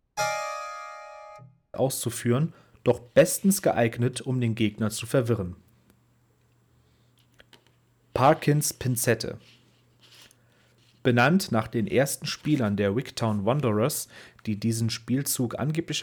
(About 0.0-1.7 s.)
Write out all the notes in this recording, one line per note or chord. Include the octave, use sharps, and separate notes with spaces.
D5 D#5 F5 G#5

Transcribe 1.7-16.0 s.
auszuführen, doch bestens geeignet, um den Gegner zu verwirren. Parkins Pinzette benannt nach den ersten Spielern der Wigtown Wanderers, die diesen Spielzug angeblich